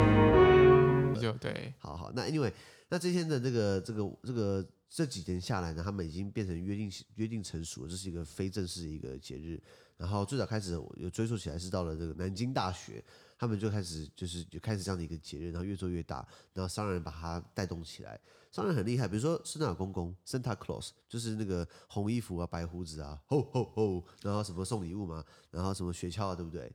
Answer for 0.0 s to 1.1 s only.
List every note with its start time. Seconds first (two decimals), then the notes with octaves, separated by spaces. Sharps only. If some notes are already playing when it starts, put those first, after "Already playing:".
Already playing: A#1 G#2 D#3
0.34 D#2 C#3 F#4